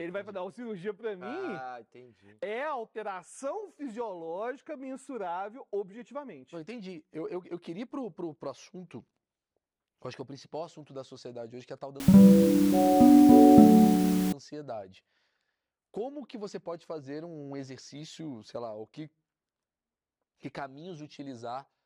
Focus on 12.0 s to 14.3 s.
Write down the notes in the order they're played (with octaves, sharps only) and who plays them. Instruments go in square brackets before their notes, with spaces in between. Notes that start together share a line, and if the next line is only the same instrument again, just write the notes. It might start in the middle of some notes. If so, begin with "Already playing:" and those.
Already playing: [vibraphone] C#4
[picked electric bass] F#3
[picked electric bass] G3 [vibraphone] E4 B4
[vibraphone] D4
F#4 C#5 F#5
[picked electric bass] B3 [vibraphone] D4
[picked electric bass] B3 [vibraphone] F#4 A4 C#5 F#5
[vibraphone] F#3 [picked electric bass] A3